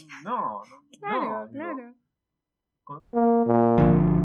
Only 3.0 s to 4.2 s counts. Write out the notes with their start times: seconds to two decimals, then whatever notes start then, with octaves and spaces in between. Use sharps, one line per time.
3.14 A#3
3.46 A#2
3.78 G#1 D3 F3